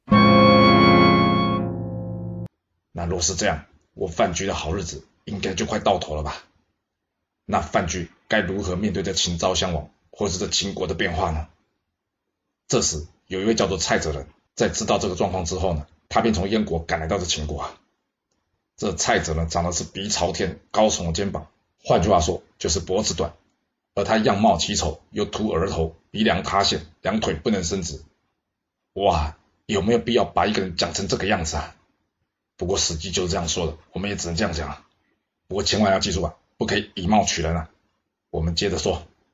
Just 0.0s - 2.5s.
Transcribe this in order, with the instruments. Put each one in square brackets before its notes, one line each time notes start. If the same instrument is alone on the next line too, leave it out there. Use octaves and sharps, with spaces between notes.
[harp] A#1 A2 C5 [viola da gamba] F2 C#3 [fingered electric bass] G#3 [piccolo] C#6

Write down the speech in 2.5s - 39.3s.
那若是这样，我范雎的好日子应该就快到头了吧？那范雎该如何面对这秦昭襄王，或是这秦国的变化呢？这时，有一位叫做蔡泽人，在知道这个状况之后呢，他便从燕国赶来到这秦国啊。这蔡泽呢，长得是鼻朝天，高耸的肩膀，换句话说就是脖子短，而他样貌奇丑，又秃额头，鼻梁塌陷，两腿不能伸直。哇，有没有必要把一个人讲成这个样子啊？不过史记就是这样说的，我们也只能这样讲啊。不过千万要记住啊，不可以以貌取人啊。我们接着说，